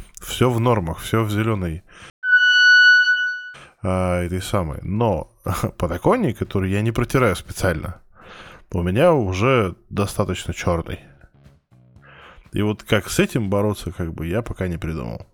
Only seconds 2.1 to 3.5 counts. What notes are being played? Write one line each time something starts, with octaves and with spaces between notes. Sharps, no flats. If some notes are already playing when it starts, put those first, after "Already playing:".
F#6